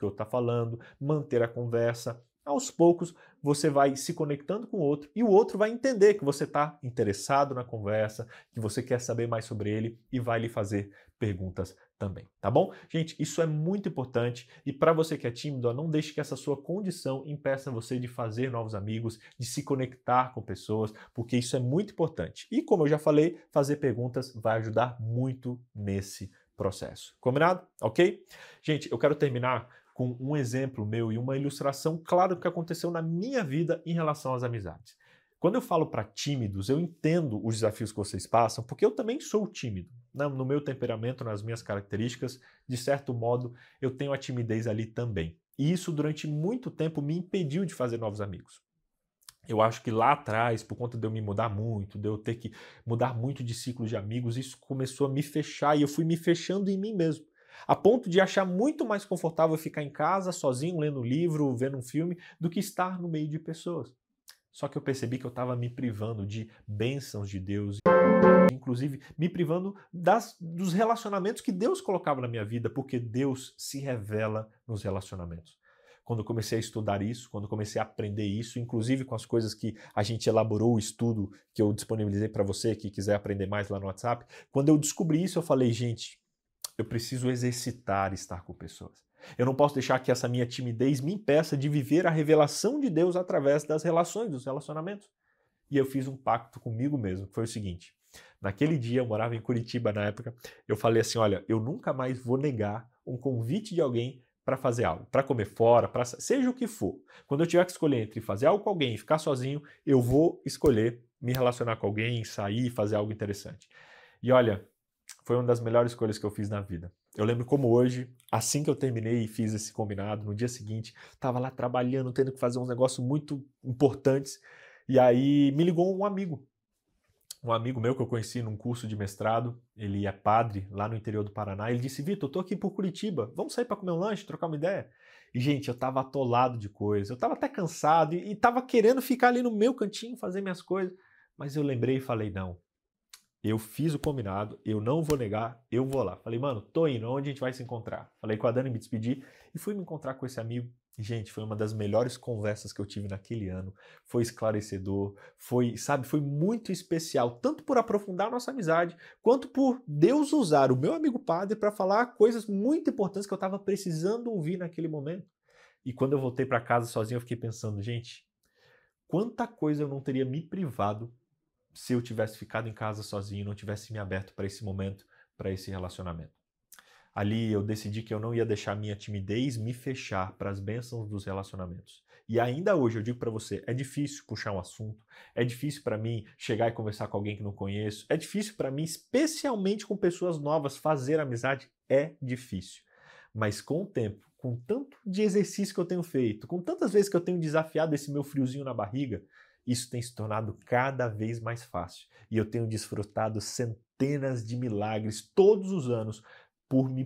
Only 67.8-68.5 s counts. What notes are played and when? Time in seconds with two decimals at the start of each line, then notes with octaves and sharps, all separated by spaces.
67.86 F#3 A4 C5
68.05 A3 C4
68.22 F#3 A4 C5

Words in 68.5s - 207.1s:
inclusive me privando das, dos relacionamentos que Deus colocava na minha vida, porque Deus se revela nos relacionamentos. Quando comecei a estudar isso, quando comecei a aprender isso, inclusive com as coisas que a gente elaborou o estudo que eu disponibilizei para você que quiser aprender mais lá no WhatsApp, quando eu descobri isso, eu falei, gente, eu preciso exercitar estar com pessoas. Eu não posso deixar que essa minha timidez me impeça de viver a revelação de Deus através das relações, dos relacionamentos. E eu fiz um pacto comigo mesmo, que foi o seguinte: naquele dia, eu morava em Curitiba na época, eu falei assim: olha, eu nunca mais vou negar um convite de alguém para fazer algo, para comer fora, para seja o que for. Quando eu tiver que escolher entre fazer algo com alguém e ficar sozinho, eu vou escolher me relacionar com alguém, sair, fazer algo interessante. E olha, foi uma das melhores escolhas que eu fiz na vida. Eu lembro como hoje, assim que eu terminei e fiz esse combinado, no dia seguinte, estava lá trabalhando, tendo que fazer uns negócios muito importantes, e aí me ligou um amigo. Um amigo meu que eu conheci num curso de mestrado, ele é padre lá no interior do Paraná. Ele disse: Vitor, eu tô aqui por Curitiba, vamos sair para comer um lanche, trocar uma ideia? E, gente, eu tava atolado de coisas, eu tava até cansado e, e tava querendo ficar ali no meu cantinho, fazer minhas coisas. Mas eu lembrei e falei: não, eu fiz o combinado, eu não vou negar, eu vou lá. Falei, mano, tô indo, onde a gente vai se encontrar? Falei com a Dani, me despedi e fui me encontrar com esse amigo. Gente, foi uma das melhores conversas que eu tive naquele ano. Foi esclarecedor, foi, sabe, foi muito especial, tanto por aprofundar nossa amizade, quanto por Deus usar o meu amigo padre para falar coisas muito importantes que eu estava precisando ouvir naquele momento. E quando eu voltei para casa sozinho, eu fiquei pensando, gente, quanta coisa eu não teria me privado se eu tivesse ficado em casa sozinho, não tivesse me aberto para esse momento, para esse relacionamento. Ali eu decidi que eu não ia deixar minha timidez me fechar para as bênçãos dos relacionamentos. E ainda hoje eu digo para você, é difícil puxar um assunto, é difícil para mim chegar e conversar com alguém que não conheço, é difícil para mim, especialmente com pessoas novas, fazer amizade é difícil. Mas com o tempo, com tanto de exercício que eu tenho feito, com tantas vezes que eu tenho desafiado esse meu friozinho na barriga, isso tem se tornado cada vez mais fácil e eu tenho desfrutado centenas de milagres todos os anos por me